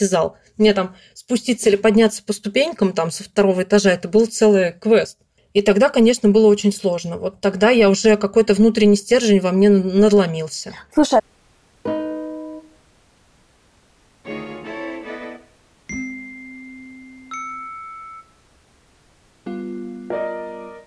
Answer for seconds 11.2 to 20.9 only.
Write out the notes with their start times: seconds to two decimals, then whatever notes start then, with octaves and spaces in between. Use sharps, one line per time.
11.85 D#4 B4
14.26 D2 D#3 F4 G#4 C#5
14.64 C4 E4 A4 C#5
15.04 B3 E4 A4 B4 D5 D#5
15.89 G#3 C4 C7
17.31 E6 C#7
19.46 G3 B3 F4
20.10 A#4 D5 D#5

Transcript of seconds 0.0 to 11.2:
зал. Мне там спуститься или подняться по ступенькам там со второго этажа, это был целый квест. И тогда, конечно, было очень сложно. Вот тогда я уже какой-то внутренний стержень во мне надломился. Слушай,